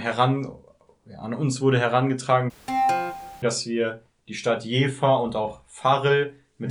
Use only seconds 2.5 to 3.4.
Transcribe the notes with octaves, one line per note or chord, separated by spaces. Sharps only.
C4
F3